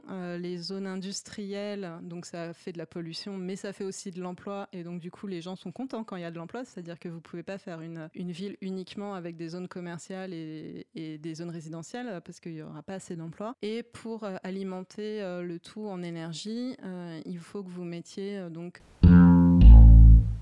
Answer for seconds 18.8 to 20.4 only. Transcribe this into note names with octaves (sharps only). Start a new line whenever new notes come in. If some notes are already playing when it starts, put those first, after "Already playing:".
F2
A1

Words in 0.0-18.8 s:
Les zones industrielles, donc ça fait de la pollution, mais ça fait aussi de l'emploi. Et donc du coup, les gens sont contents quand il y a de l'emploi, c'est-à-dire que vous pouvez pas faire une, ville uniquement avec des zones commerciales et, des zones résidentielles parce qu'il y aura pas assez d'emplois. Pour euh, alimenter euh, le tout en énergie, euh, il faut que vous mettiez donc